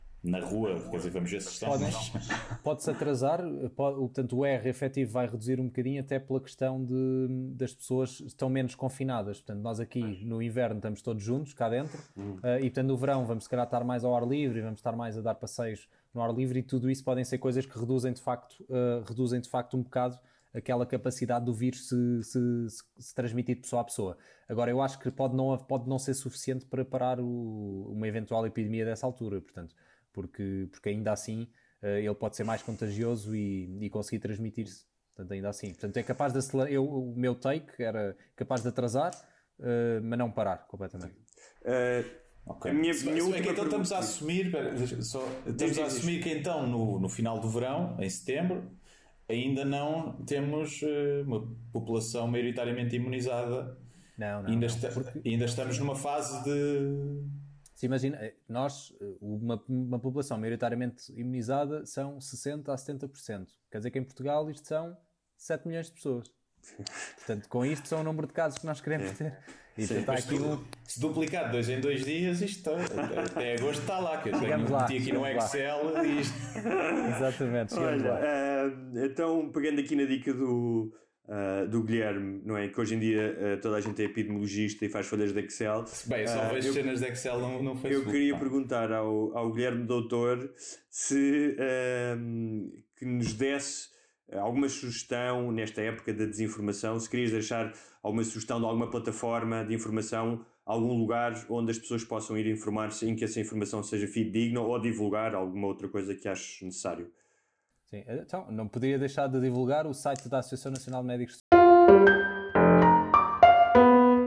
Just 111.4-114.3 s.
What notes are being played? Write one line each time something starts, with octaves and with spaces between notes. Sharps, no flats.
F4
G3
G6
F1
A#5
D6
F5
B3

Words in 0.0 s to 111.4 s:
na rua, quer dizer, vamos ver se estão. Pode-se atrasar, pode, portanto, o R efetivo vai reduzir um bocadinho, até pela questão de, das pessoas estão menos confinadas. Portanto, nós aqui no inverno estamos todos juntos, cá dentro, uh, e portanto, no verão vamos se calhar estar mais ao ar livre, vamos estar mais a dar passeios no ar livre, e tudo isso podem ser coisas que reduzem de facto, uh, reduzem de facto um bocado aquela capacidade do vírus se, se, se, se, transmitir de pessoa a pessoa. Agora, eu acho que pode não, pode não ser suficiente para parar o, uma eventual epidemia dessa altura, portanto, porque, porque ainda assim uh, ele pode ser mais contagioso e, e conseguir transmitir-se. Portanto, ainda assim. Portanto, é capaz de acelerar. Eu, o meu take era capaz de atrasar, uh, mas não parar completamente. Uh... Okay. A minha, se, minha se última então estamos a assumir, pera, só, estamos a assumir que então no, no final do verão, em setembro, ainda não temos uh, uma população maioritariamente imunizada. Não, não. Ainda, não, está, porque... ainda estamos numa fase de. Se imagina, eh, nós, eh, uma, uma população maioritariamente imunizada são 60% a 70%. Quer dizer que em Portugal isto são 7 milhões de pessoas. Portanto, com isto são o número de casos que nós queremos é. ter. E Sim, está aqui um... Se duplicar dois em dois dias, isto está, até agosto está lá. Que eu tenho lá, aqui no Excel e isto... Exatamente, Olha, uh, então, pegando aqui na dica do, uh, do Guilherme, não é? Que hoje em dia uh, toda a gente é epidemiologista e faz folhas de Excel. Bem, só vejo eu, cenas de Excel no, no Facebook. Eu queria pá. perguntar ao, ao Guilherme Doutor se que nos desse alguma sugestão nesta época da desinformação? Se querias deixar alguma sugestão de alguma plataforma de informação, algum lugar onde as pessoas possam ir informar-se em que essa informação seja fidedigna ou divulgar alguma outra coisa que aches necessário? Sim, então não poderia deixar de divulgar o site da Associação Nacional de Médicos de